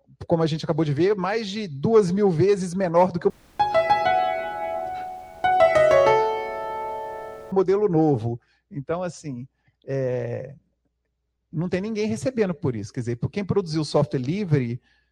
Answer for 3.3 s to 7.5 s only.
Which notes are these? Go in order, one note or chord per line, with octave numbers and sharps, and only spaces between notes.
G#5
E5
G#5
F#5
F#5
E5
D#5
C#5
A4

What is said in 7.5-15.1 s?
modelo novo. Então, assim, é, não tem ninguém recebendo por isso. Quer dizer, por quem produziu software livre,